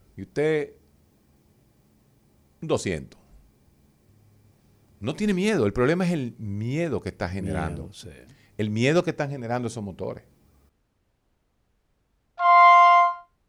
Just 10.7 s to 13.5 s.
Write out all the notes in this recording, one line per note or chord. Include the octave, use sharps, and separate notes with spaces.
F5 C6